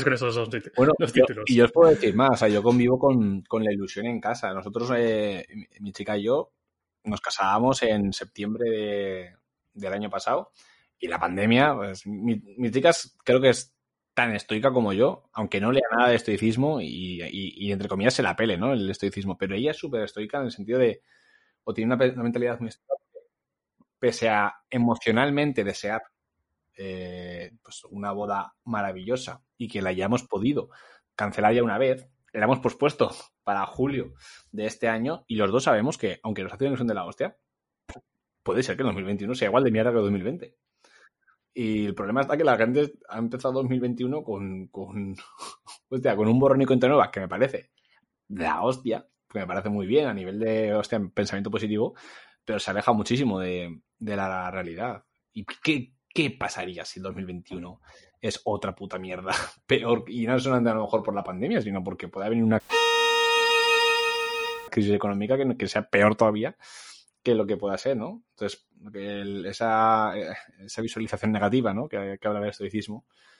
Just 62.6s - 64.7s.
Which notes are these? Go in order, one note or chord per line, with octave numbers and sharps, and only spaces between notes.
A#4 D#6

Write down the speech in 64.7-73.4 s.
crisis económica que, que sea peor todavía que lo que pueda ser, ¿no? Entonces, esa, esa visualización negativa, ¿no? Que, que habla del estoicismo,